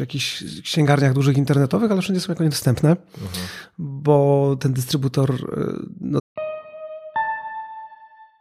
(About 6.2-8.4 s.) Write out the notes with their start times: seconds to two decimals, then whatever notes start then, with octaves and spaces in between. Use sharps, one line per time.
6.37 D#5
7.16 A5